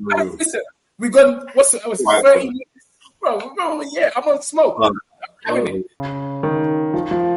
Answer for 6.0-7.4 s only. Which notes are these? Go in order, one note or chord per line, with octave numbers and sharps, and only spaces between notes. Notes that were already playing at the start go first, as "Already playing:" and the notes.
Already playing: C#3
D#3
F3
F3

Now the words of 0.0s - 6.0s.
listen, we got what's it? Was it thirty minutes, bro, bro? Yeah, I'm on smoke. I'm